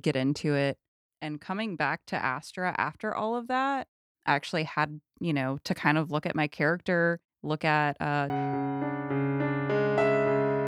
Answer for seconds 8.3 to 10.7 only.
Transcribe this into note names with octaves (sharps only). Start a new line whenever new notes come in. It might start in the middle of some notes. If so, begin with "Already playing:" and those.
Already playing: C#3 F#5
C#3
D4
C#3
D4
G#3
C#3 E5
C#3